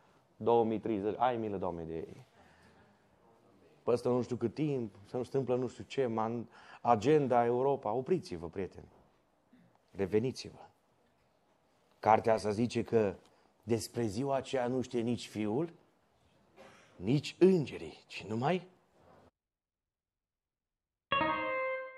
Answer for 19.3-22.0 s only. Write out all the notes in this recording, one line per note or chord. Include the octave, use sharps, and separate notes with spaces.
C#5
D#4
C5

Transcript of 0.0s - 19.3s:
2030, ai milă, Doamne, de ei. Păstă nu știu cât timp, să nu se întâmplă nu știu ce, man, agenda Europa. Opriți-vă, prieteni. Reveniți-vă. Cartea asta zice că despre ziua aceea nu știe nici fiul, nici îngerii, ci numai